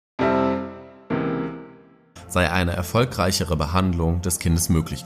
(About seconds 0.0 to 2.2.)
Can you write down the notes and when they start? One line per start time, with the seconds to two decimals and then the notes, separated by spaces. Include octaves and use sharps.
0.19 F2 C3 G3 C4 E4
1.10 C#2 C3 E3 A#3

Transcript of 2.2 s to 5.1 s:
sei eine erfolgreichere Behandlung des Kindes möglich